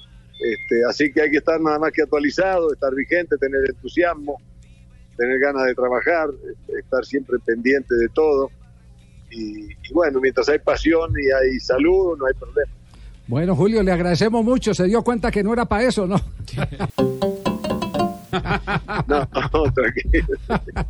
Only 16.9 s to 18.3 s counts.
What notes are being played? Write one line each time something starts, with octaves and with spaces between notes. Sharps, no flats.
C3
G3
D2 E4
D#4
D2
E4
D3 F4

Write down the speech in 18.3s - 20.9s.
No, no, tranquilo.